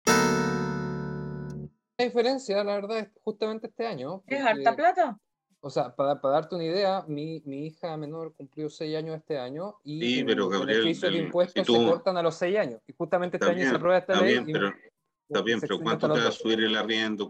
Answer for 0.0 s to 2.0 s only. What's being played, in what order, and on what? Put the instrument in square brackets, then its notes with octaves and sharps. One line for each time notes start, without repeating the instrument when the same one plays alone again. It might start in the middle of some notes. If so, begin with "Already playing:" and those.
[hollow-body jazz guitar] D2 F#3 A#3 [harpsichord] B3 D#4 A4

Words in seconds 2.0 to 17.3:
diferencia, la verdad, justamente este año. ¿Es harta plata? O sea, para, para, darte una idea, mi, mi, hija menor cumplió seis años este año y sí, pero Gabriel, el de impuestos se cortan a los seis años. Y justamente este año se aprueba esta ley. Bien, pero, está bien, pero ¿cuánto te va a subir el arriendo?